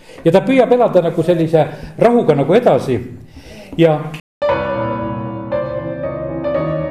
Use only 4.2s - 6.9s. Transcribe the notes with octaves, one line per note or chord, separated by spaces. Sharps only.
D5
C2 B4 C#5
A#2
C2
A#2
C#2 C5 D5
C3 E3
C#2 C#5 D#5
C3 E3
D5
D#2 C#5 D#5